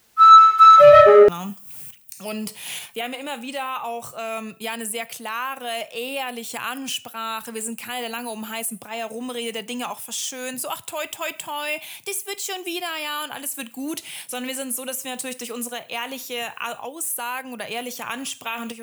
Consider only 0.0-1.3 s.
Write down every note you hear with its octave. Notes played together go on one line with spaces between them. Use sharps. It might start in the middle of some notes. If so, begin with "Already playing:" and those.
E6
E6
D5
D#5
G#4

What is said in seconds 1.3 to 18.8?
Ne? Und wir haben ja immer wieder auch ähm, ja eine sehr klare, ehrliche Ansprache. Wir sind keiner, der lange um heißen Brei herumredet, der Dinge auch verschönt. So, ach, toi, toi, toi, das wird schon wieder, ja, und alles wird gut. Sondern wir sind so, dass wir natürlich durch unsere ehrliche Aussagen oder ehrliche Ansprache natürlich